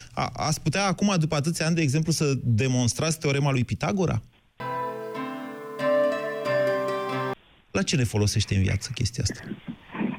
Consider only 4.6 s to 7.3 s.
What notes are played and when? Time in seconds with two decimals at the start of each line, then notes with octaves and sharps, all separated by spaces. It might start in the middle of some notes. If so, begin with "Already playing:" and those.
Already playing: C3 E3 A3 C4 B4
5.14 D3 A3 C4
5.79 D3 A3 C4 D5
6.03 D5
6.12 E5
6.45 C3 G3 C4 D5
6.67 G4
6.88 G4
7.09 C3 G3 C4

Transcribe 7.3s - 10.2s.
La ce ne folosește în viață chestia asta?